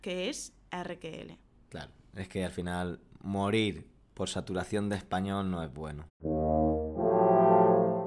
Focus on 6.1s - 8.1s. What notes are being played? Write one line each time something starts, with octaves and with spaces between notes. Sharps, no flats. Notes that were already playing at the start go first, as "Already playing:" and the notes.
D#2
A2 F3 F#3 A3 G4